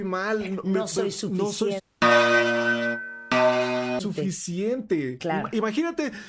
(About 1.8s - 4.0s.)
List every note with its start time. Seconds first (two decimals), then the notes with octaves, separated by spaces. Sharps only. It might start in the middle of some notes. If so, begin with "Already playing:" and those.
2.02 A#2
3.31 B2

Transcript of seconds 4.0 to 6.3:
suficiente. Claro. Ima- Imagínate